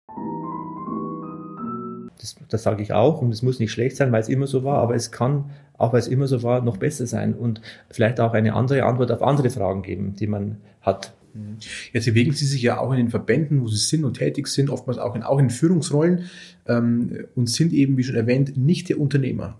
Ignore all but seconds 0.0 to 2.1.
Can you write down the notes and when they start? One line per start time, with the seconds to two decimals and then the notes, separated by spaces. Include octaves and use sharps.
0.09 A5
0.17 E3 G3 B3 D#4 A#5
0.43 C6
0.51 B5
0.76 C6
0.86 E3 G3 B3 D#4 C#6
1.22 D#6
1.57 B2 F#3 A#3 E6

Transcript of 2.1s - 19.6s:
Das, das sage ich auch. Und es muss nicht schlecht sein, weil es immer so war. Aber es kann, auch weil es immer so war, noch besser sein. Und vielleicht auch eine andere Antwort auf andere Fragen geben, die man hat. Jetzt bewegen Sie sich ja auch in den Verbänden, wo Sie sind und tätig sind, oftmals auch in, auch in Führungsrollen ähm, und sind eben, wie schon erwähnt, nicht der Unternehmer.